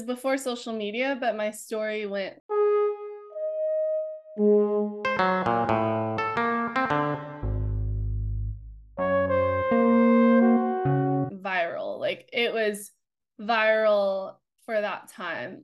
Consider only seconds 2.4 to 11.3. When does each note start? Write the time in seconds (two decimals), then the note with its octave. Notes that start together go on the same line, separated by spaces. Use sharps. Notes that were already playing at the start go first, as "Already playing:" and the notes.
2.51 G#4
3.33 D#5
4.38 G#3
5.05 C5
5.19 F#3
5.46 A#2
5.69 A2
6.18 A4
6.37 A#3
6.76 C4
6.90 D3
7.43 G#1
8.98 F#2 C#5
9.29 C5
9.71 A#3
10.41 F#4
10.85 C#3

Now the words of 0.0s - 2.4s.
before social media, but my story went